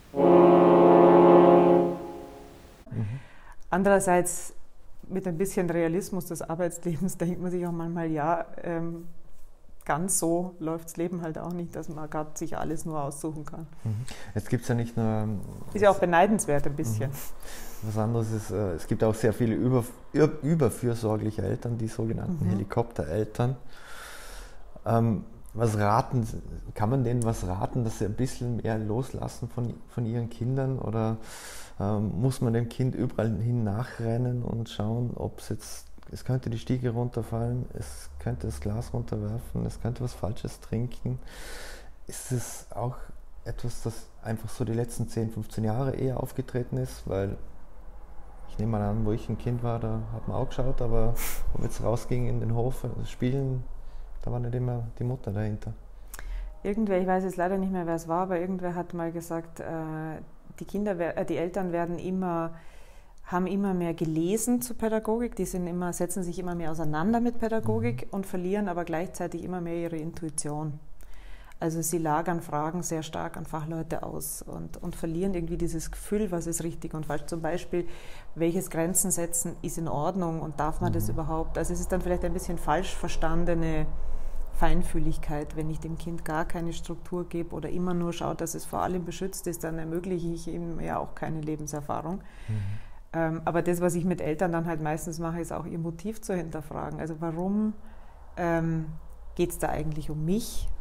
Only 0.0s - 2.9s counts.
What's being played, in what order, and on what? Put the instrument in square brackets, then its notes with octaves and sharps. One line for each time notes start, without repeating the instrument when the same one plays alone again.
[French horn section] F2 A2 C#3 F3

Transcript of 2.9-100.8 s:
Mhm. Andererseits mit ein bisschen Realismus des Arbeitslebens denkt man sich auch manchmal, ja, ähm, ganz so läuft das Leben halt auch nicht, dass man gerade sich alles nur aussuchen kann. Mhm. Es gibt ja nicht nur. Ist ja auch beneidenswert ein bisschen. Mhm. Was anderes ist, äh, es gibt auch sehr viele über, überfürsorgliche Eltern, die sogenannten mhm. Helikoptereltern. Ähm, was raten, kann man denen was raten, dass sie ein bisschen mehr loslassen von, von ihren Kindern oder ähm, muss man dem Kind überall hin nachrennen und schauen, ob es jetzt es könnte die Stiege runterfallen, es könnte das Glas runterwerfen, es könnte was Falsches trinken. Ist es auch etwas, das einfach so die letzten 10, 15 Jahre eher aufgetreten ist? Weil ich nehme mal an, wo ich ein Kind war, da hat man auch geschaut, aber wir jetzt rausgingen in den Hof also spielen, da war nicht immer die Mutter dahinter. Irgendwer, ich weiß jetzt leider nicht mehr, wer es war, aber irgendwer hat mal gesagt, äh, die Kinder, äh, die Eltern werden immer haben immer mehr gelesen zu Pädagogik, die sind immer, setzen sich immer mehr auseinander mit Pädagogik mhm. und verlieren aber gleichzeitig immer mehr ihre Intuition. Also sie lagern Fragen sehr stark an Fachleute aus und, und verlieren irgendwie dieses Gefühl, was ist richtig und falsch. Zum Beispiel, welches Grenzen setzen ist in Ordnung und darf man mhm. das überhaupt? Also es ist dann vielleicht ein bisschen falsch verstandene Feinfühligkeit. Wenn ich dem Kind gar keine Struktur gebe oder immer nur schaut, dass es vor allem beschützt ist, dann ermögliche ich ihm ja auch keine Lebenserfahrung. Mhm. Ähm, aber das, was ich mit Eltern dann halt meistens mache, ist auch ihr Motiv zu hinterfragen. Also warum ähm, geht es da eigentlich um mich?